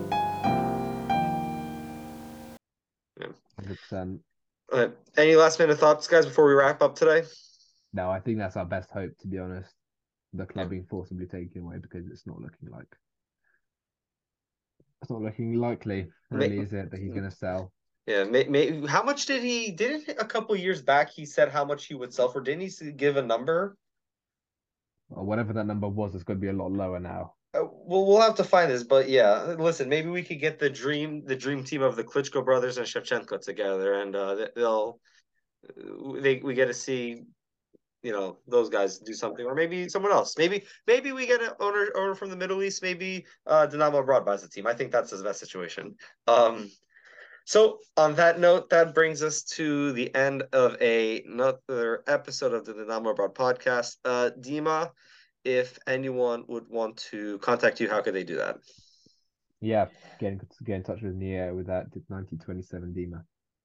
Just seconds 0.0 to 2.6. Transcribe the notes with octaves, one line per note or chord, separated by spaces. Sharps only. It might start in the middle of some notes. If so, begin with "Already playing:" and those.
Already playing: G1 G2 F3
G#5
C2 C3 F3 A#3 G5
F2 D#3 A#3 G5